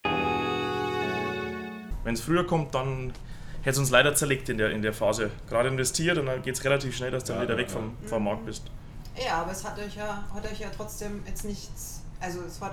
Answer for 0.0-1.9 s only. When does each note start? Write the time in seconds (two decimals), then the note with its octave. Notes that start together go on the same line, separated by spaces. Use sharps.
0.05 E1 E2 G2 F#4 G#4
1.02 F#3 A3 A6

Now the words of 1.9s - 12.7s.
Wenn es früher kommt, dann hätte es uns leider zerlegt in der, in der Phase. Gerade investiert und dann geht es relativ schnell, dass du dann Ja, wieder ja, weg vom, vom Markt bist. Ja, aber es hat euch ja, hat euch ja trotzdem jetzt nichts, also es hat